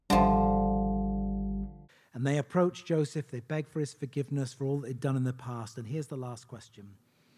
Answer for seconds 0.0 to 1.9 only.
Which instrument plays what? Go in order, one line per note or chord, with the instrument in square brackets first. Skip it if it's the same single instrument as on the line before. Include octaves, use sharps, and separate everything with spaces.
[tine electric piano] G#1 G3 [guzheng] D3 F3